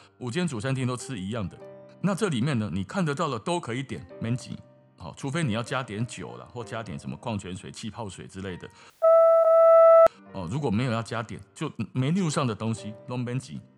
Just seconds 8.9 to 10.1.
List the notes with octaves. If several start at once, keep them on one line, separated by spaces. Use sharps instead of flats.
E5
E5